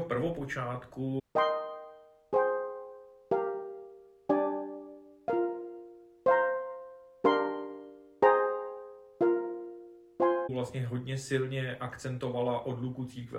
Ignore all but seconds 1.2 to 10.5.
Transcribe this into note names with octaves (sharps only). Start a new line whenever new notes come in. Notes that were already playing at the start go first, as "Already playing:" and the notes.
A#4 D#5 G5 C6
G#4 C5 G5
G4 A#4 F5
D4 G4 D5 G#5
F4 A#4 F5
C5 F5 A#5
D4 G4 A#4 F5 C6
G#4 C5 G5 A#5
F4 A#4 F5
F4 C5 F5 G#5 C6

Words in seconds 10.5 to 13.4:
vlastně hodně silně akcentovala odluku církve